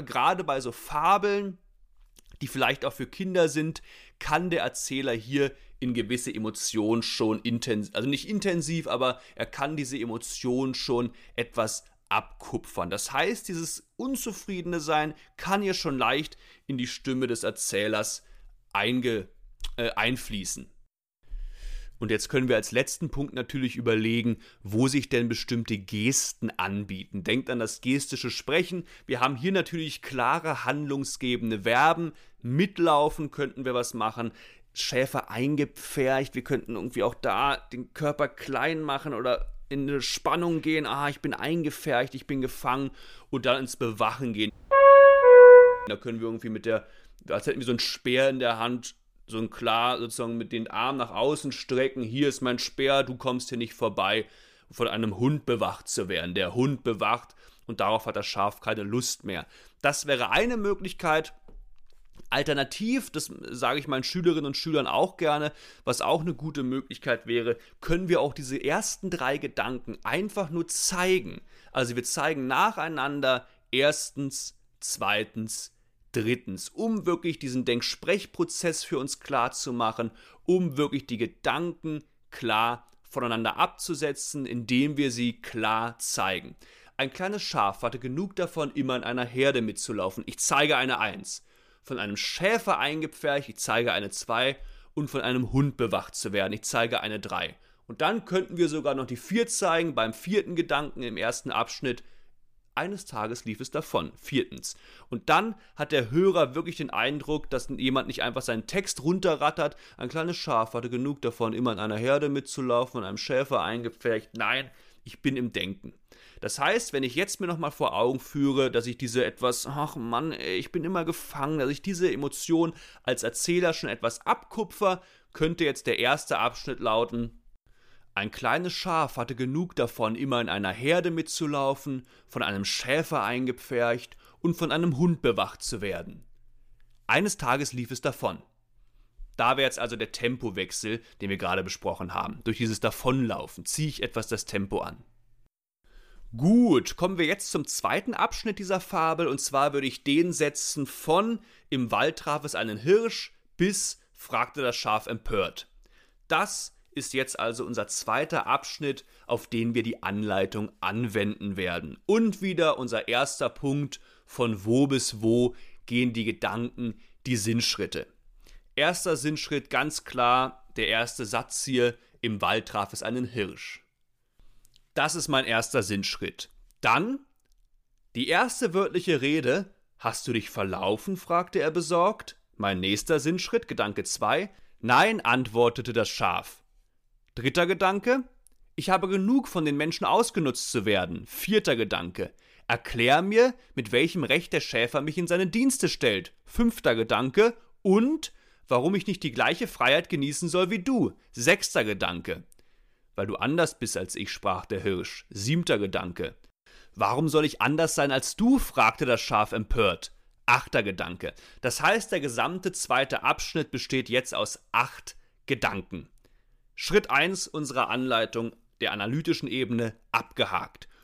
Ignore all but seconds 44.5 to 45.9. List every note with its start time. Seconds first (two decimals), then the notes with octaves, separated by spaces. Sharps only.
44.72 C#5
45.23 B4